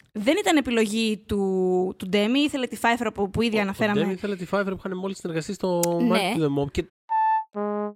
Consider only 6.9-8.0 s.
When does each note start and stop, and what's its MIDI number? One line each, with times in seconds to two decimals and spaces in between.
7.10 7.39 81
7.56 7.87 56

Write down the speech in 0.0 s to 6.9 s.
δεν ήταν επιλογή του, του Ντέμι, ήθελε τη Pfeiffer που, που ήδη αναφέραμε. Δεν ήθελε τη Fiverr που είχαν μόλις συνεργαστεί στο Ναι. Mark to the Mob. Και